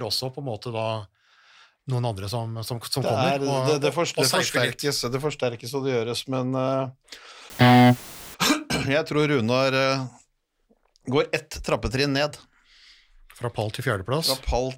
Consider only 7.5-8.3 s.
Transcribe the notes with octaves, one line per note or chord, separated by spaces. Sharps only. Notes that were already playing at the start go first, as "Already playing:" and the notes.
B2